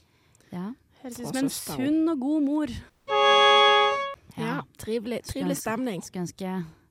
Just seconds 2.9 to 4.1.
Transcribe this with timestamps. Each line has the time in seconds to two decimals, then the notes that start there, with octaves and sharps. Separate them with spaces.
3.13 G#4 C#5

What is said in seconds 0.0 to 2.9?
Ja. Høres ut som en sunn og god mor.